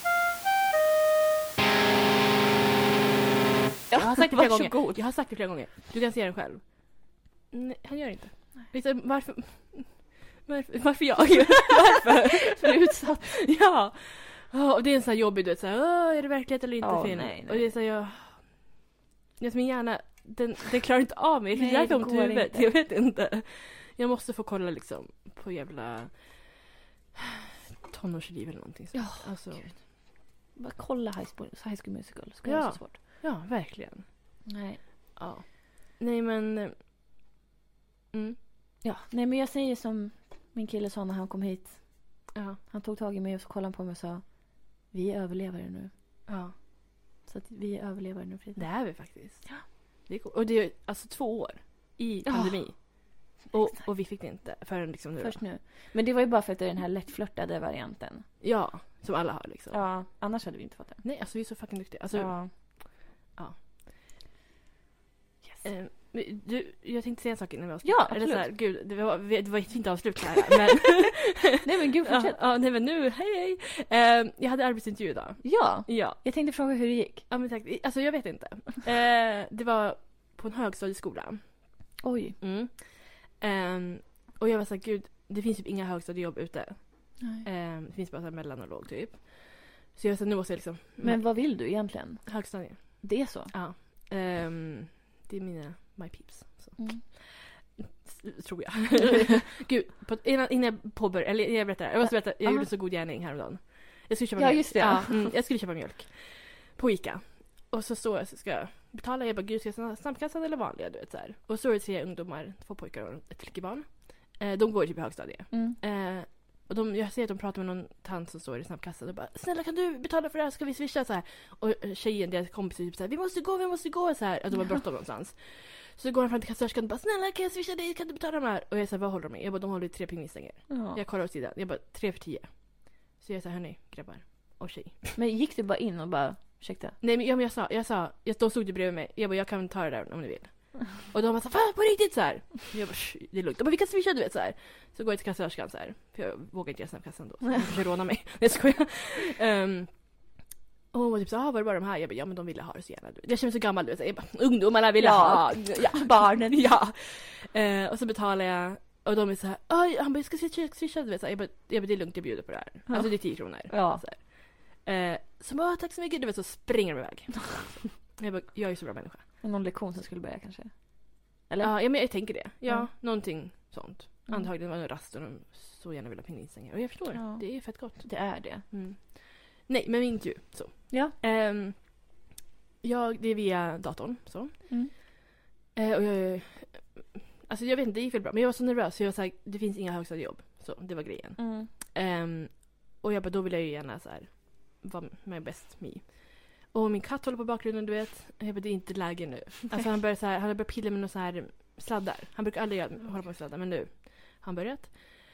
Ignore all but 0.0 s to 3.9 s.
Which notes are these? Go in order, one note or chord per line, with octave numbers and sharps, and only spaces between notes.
F5
G5
D#5
C3 G#3